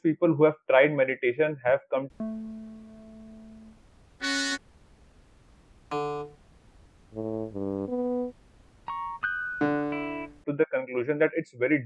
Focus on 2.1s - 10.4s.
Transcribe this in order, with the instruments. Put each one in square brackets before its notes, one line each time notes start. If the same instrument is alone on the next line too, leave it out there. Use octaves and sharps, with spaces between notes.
[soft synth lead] A3
[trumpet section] B3 F#4 [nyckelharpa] C#4
[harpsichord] D3
[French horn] A2
G2
B3
[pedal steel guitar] A#5 C#6
D#6 F#6 G6
[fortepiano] D3
[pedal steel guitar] E4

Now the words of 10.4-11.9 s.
to the conclusion that it's very